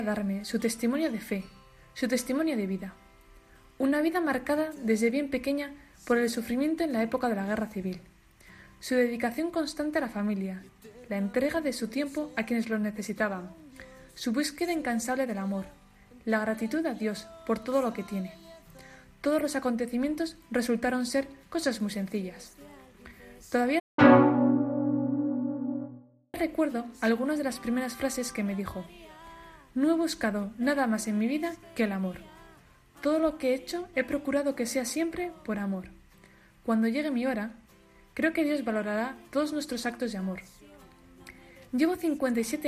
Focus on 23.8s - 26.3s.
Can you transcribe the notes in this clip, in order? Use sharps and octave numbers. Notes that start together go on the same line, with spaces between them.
B2 B3 C#4 D4